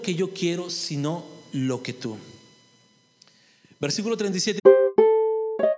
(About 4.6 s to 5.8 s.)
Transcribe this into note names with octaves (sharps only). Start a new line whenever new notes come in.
G4 C5
A4
C#5 D#5